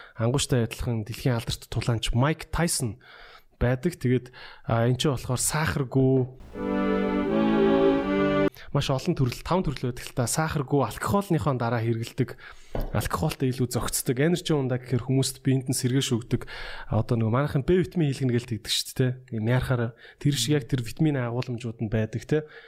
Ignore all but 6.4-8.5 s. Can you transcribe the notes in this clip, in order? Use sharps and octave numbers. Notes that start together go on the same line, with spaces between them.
G3 B3 D4 A4
E3 A3 C#4 G4
D3 G3 D4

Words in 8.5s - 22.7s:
маш олон төрөл таван төрөл байдаг л та сахаргүй алкогольныхон дараа хэрэгэлдэг алкогольтой илүү зөгцдөг энержи ундаа гэхээр хүмүүст биед нь сэргээш өгдөг одоо нөгөө манайхын Б витамин хийлгэнэ гэлт гэдэг шүү дээ. Ийм яарахаар тэр шиг яг тэр витамины агуулмжууд нь байдаг те.